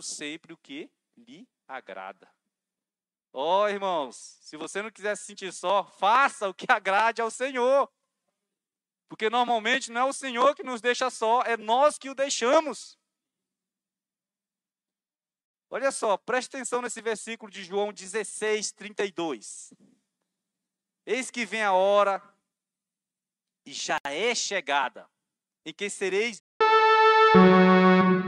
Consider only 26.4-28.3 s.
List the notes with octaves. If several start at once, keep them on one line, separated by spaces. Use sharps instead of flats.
A4
F#3